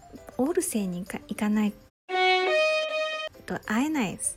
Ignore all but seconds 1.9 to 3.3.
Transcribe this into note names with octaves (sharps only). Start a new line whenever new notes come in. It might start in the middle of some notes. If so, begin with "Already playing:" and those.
F#4
D#5
D#5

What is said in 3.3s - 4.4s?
と会えない